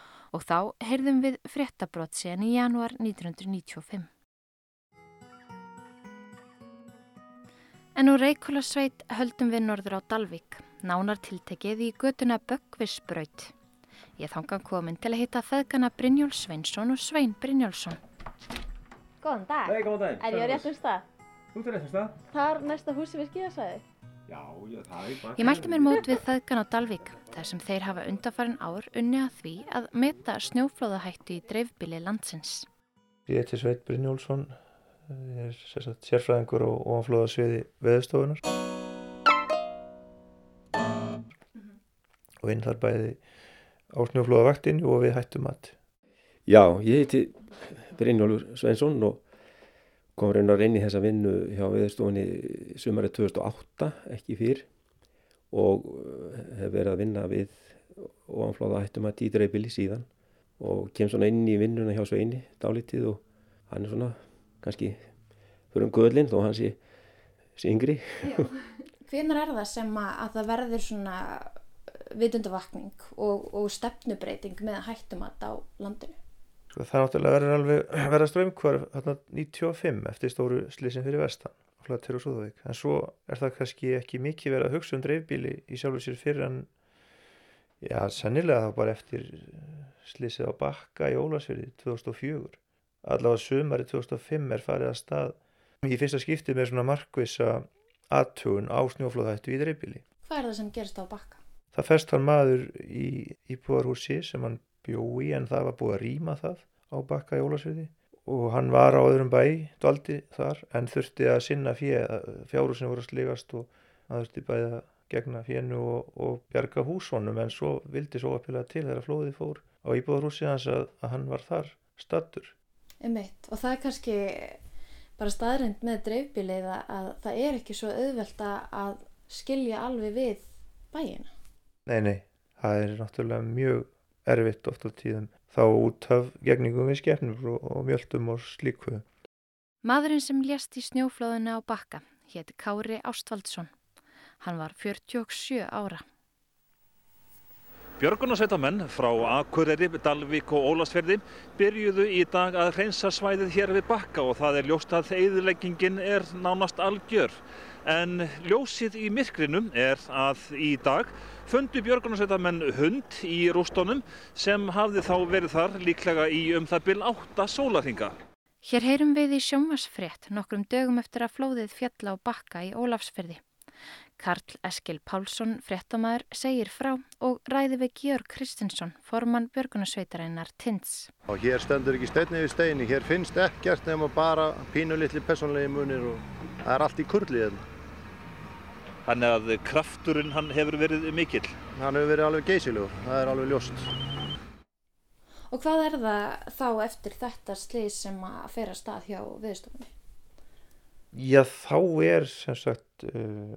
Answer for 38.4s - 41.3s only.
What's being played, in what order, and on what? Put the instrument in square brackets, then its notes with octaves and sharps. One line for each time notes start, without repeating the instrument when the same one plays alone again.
[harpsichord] F#3 B3 D#4
[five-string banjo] D4 B5 [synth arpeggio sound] C6 E6
[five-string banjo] D#5 F5
[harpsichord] A#1 A2 [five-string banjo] A5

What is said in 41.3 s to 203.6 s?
mm -hmm. og vinn þar bæði á snjóflóðavaktinu og við hættum að. Já, ég heiti Brynjólfur Sveinsson og kom reynar inn í þessa vinnu hjá veðustofunni sumarið 2008, ekki fyrr og hef verið að vinna við ofanflóða hættum að dýdreifili síðan og kem svona inn í vinnuna hjá Sveini dálítið og hann er svona kannski fyrir um göðlinn þó hann sé, sé yngri. Hvernig er það sem að, að það verður svona vitundavakning og, og stefnubreiting með hættumat á landinu? Það náttúrulega verður alveg verða strömmkvarf 95 eftir stóru slísin fyrir vestan, Flatur og Súðavík. En svo er það kannski ekki mikið verið að hugsa um dreifbíli í sjálfur sér fyrir en já, sennilega þá bara eftir slísið á bakka í Ólasfjörði 2004. Allavega sumari 2005 er farið að stað í fyrsta skiptið með svona markvisa aðtugun á snjóflóðhættu í dreifbíli. Hvað er það sem gerist á bakka? Það fest hann maður í íbúarhúsi sem hann bjói en það var búið að rýma það á bakka í Ólasviði og hann var á öðrum bæ, dvaldi þar en þurfti að sinna fjárhúsinu voru að sligast og hann þurfti bæði að gegna fjennu og, og bjarga húsvonum en svo vildi svo að pila til þegar flóðið fór á íbúarhúsi hans að, að hann var þar stattur. Emitt og það er kannski bara staðrind með dreifbílið að það er ekki svo auðvelt að skilja alveg við bæina. Nei, nei, það er náttúrulega mjög erfitt oft á tíðum þá út af gegningum við skefnur og, og mjöldum og slíku. Maðurinn sem lést í snjóflóðinu á bakka hétti Kári Ástvaldsson. Hann var 47 ára. Björgunarsveitamenn frá Akureyri, Dalvík og Ólasferði byrjuðu í dag að hreinsa svæðið hér við bakka og það er ljóst að eðileggingin er nánast algjör. En ljósið í myrkrinum er að í dag fundu björgunarsveitamenn hund í rústónum sem hafði þá verið þar líklega í um það byl 8 sólarhinga. Hér heyrum við í sjómasfrétt nokkrum dögum eftir að flóðið fjalla á bakka í Ólafsferði. Karl Eskil Pálsson, fréttamaður, segir frá og ræði við Georg Kristinsson, formann björgunarsveitarinnar Tins. Og hér stendur ekki steinni við steini, hér finnst ekkert nema bara pínu litli personlegi munir og það er allt í kurlið hérna. Þannig að krafturinn hann hefur verið mikill? Hann hefur verið alveg geysilegur, það er alveg ljóst. Og hvað er það þá eftir þetta slið sem að fer að stað hjá viðstofunni? Já, þá er sem sagt uh,